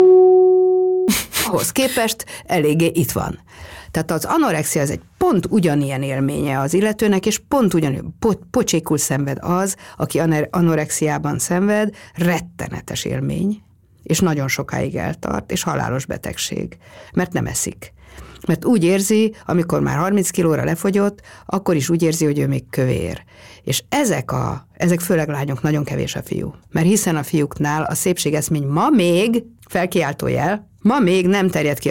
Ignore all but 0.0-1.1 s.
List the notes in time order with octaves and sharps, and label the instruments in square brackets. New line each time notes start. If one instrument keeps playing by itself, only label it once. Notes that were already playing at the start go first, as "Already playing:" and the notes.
Already playing: [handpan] F#4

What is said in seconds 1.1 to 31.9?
Ahhoz képest eléggé itt van. Tehát az anorexia az egy pont ugyanilyen élménye az illetőnek, és pont ugyanilyen po- pocsékul szenved az, aki anorexiában szenved, rettenetes élmény, és nagyon sokáig eltart, és halálos betegség, mert nem eszik. Mert úgy érzi, amikor már 30 kilóra lefogyott, akkor is úgy érzi, hogy ő még kövér. És ezek, a, ezek főleg lányok, nagyon kevés a fiú. Mert hiszen a fiúknál a szépségeszmény ma még, felkiáltó jel, ma még nem terjed ki